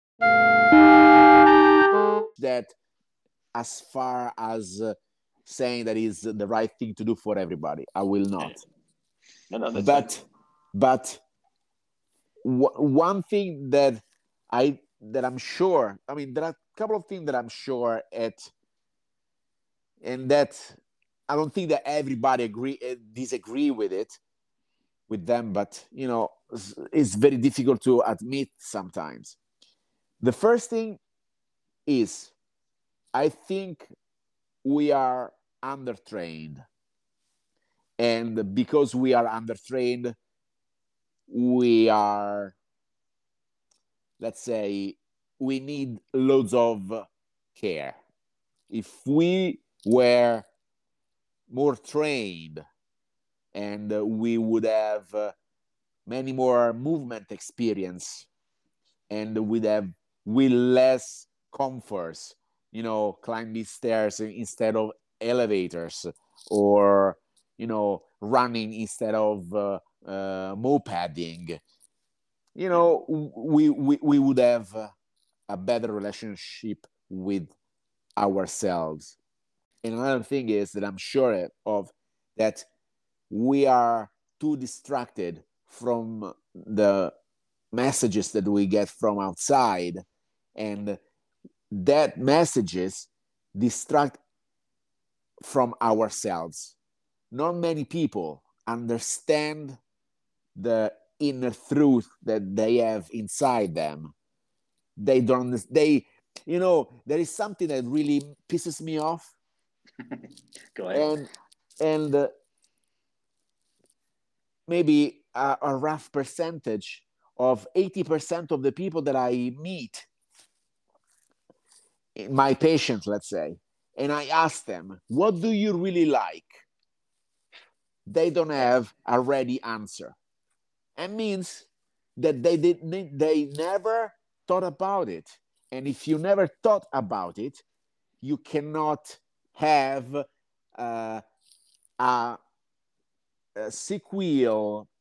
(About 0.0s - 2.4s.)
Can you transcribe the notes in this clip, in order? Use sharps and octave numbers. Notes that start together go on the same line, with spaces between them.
G2 B2 A3 F5
D#4 G4 G#5
G5 A5 A#5
G#3 A4